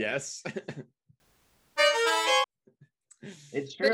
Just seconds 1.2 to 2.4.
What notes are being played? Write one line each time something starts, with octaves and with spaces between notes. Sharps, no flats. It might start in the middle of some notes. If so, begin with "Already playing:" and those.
D#4 D5
A#4
E4 A4 B5
C5 C#5 G#5